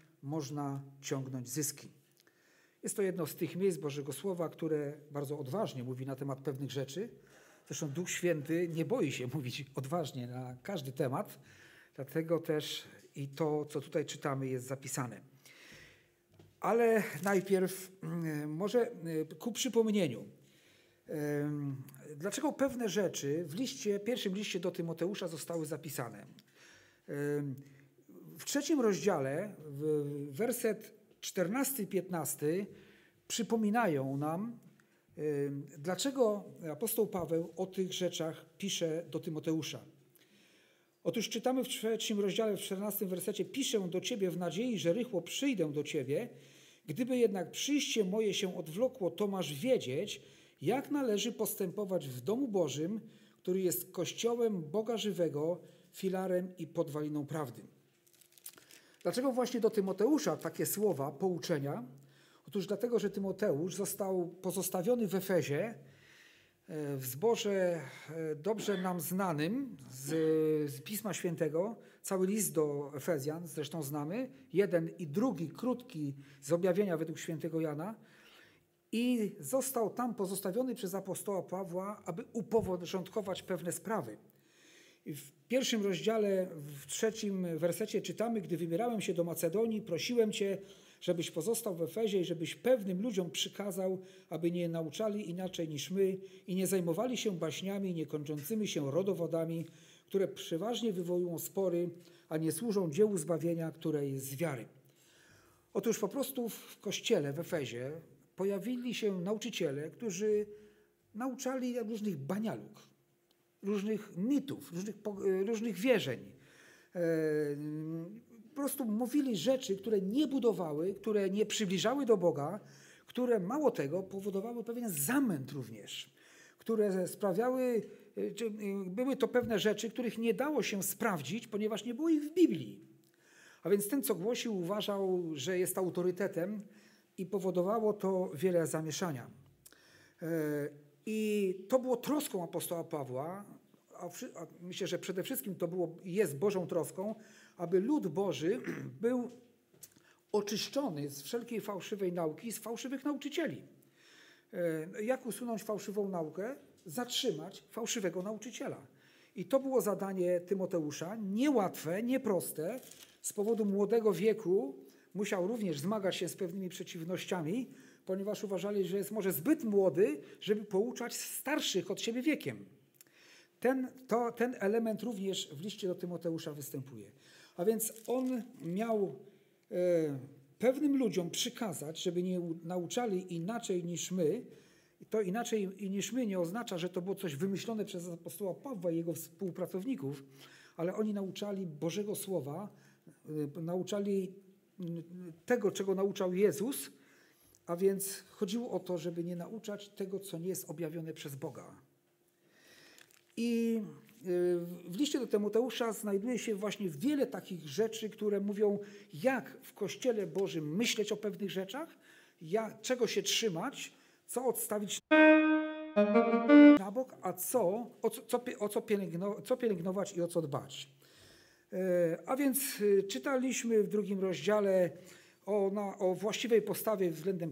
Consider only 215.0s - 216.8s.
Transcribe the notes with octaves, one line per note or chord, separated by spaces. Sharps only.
D#4
G#3
A#3
A#3
D4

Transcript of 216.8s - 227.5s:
na bok, a co, o, co, o co, pielęgno, co pielęgnować i o co dbać. E, a więc y, czytaliśmy w drugim rozdziale o, na, o właściwej postawie względem